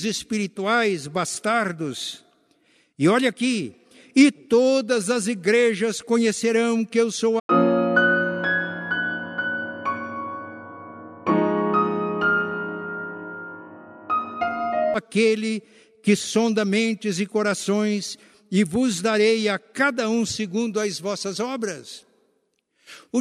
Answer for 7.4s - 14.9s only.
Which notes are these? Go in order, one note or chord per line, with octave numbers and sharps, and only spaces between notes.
F3 A#3 C#4 D#6
F#6
G#6
F#6
F#6
C#6
F3 G#3 D#4 C#6
D#6
F6
D#6
F5
D#5